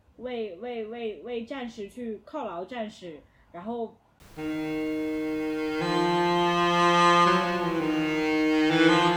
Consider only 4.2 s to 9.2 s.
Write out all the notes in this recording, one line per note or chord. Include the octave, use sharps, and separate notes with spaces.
D#3
F3
F#3
F3
E3
D#3
E3
F3